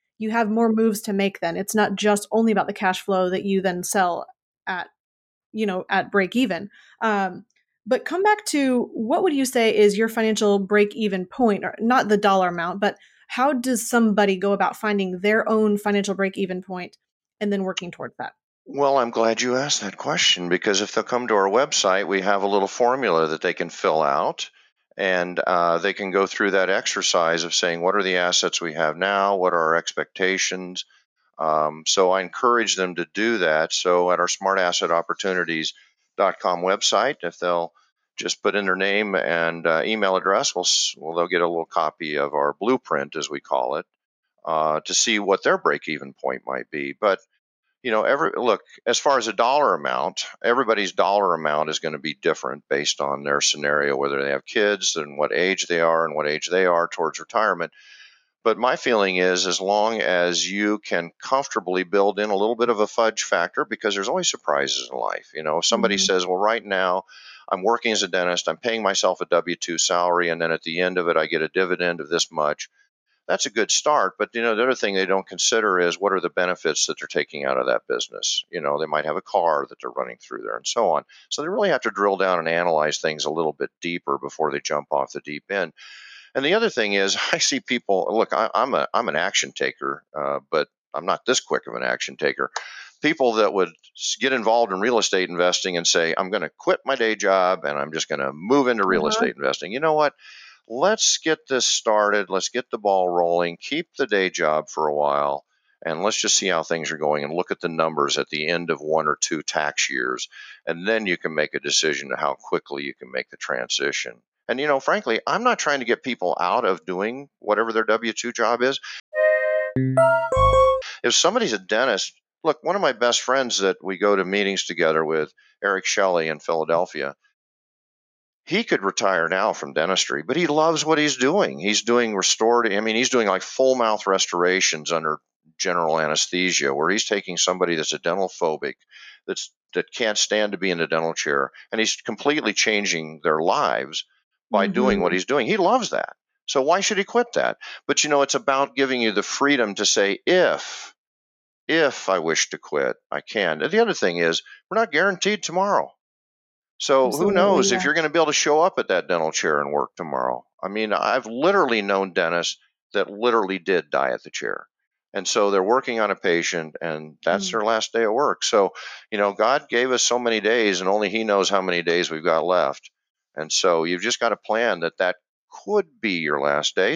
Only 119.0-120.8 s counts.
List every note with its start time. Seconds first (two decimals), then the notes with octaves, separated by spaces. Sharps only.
119.14 C5 D#5
119.76 C3
119.97 E5 A#5 F6
120.32 G#1 C5 C#6
120.53 C5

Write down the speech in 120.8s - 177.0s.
If somebody's a dentist, look, one of my best friends that we go to meetings together with, Eric Shelley in Philadelphia, he could retire now from dentistry, but he loves what he's doing. He's doing restorative, I mean, he's doing like full mouth restorations under general anesthesia, where he's taking somebody that's a dental phobic, that's that can't stand to be in a dental chair, and he's completely changing their lives by mm-hmm. doing what he's doing. He loves that. So why should he quit that? But you know, it's about giving you the freedom to say, if, if I wish to quit, I can. And the other thing is, we're not guaranteed tomorrow. So Absolutely, who knows yeah. if you're going to be able to show up at that dental chair and work tomorrow? I mean, I've literally known dentists that literally did die at the chair. And so they're working on a patient and that's mm. their last day of work. So, you know, God gave us so many days and only He knows how many days we've got left. And so you've just got to plan that that could be your last day.